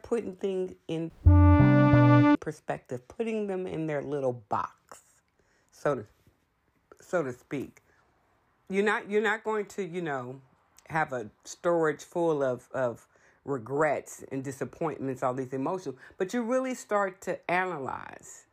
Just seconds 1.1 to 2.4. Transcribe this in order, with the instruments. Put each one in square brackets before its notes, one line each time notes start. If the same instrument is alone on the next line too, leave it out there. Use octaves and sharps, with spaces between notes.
[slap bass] F2 [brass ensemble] D4
[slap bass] C3 G3 B3
B2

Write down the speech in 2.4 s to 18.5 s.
perspective, putting them in their little box, so to so to speak. You're not you're not going to, you know, have a storage full of, of regrets and disappointments, all these emotions, but you really start to analyze,